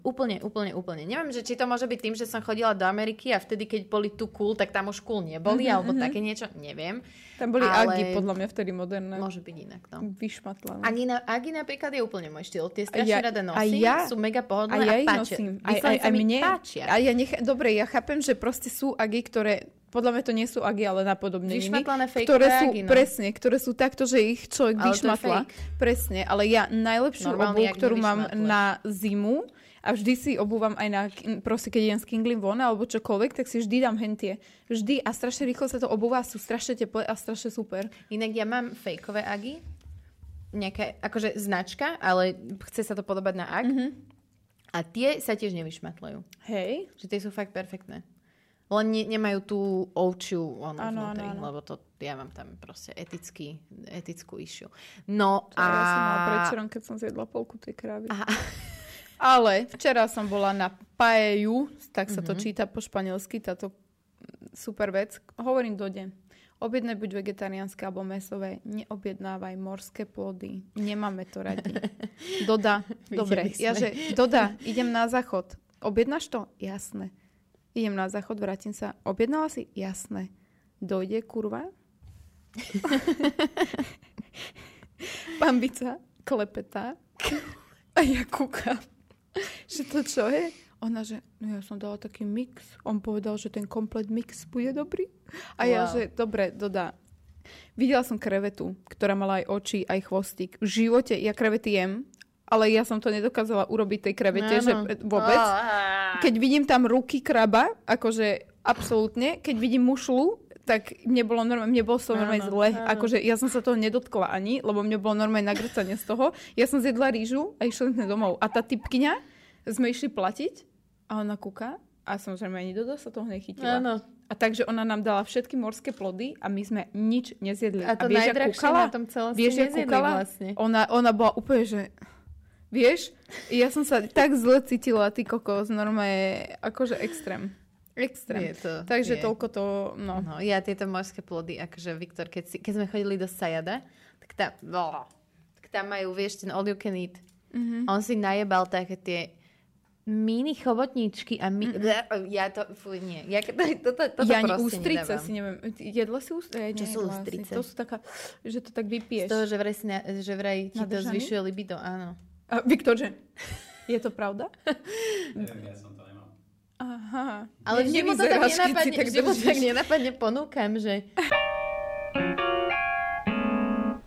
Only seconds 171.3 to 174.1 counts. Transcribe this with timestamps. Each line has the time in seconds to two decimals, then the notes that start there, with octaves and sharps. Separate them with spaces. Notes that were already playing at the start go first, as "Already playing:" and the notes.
171.31 D5 D#5 G5 A#5 C#6
172.15 F3 F#3 C#4
172.38 F4 F#4 A#4 C#5 D6
172.70 F5 G5 G#5 C#6
173.27 G#3 A3 B3 C#4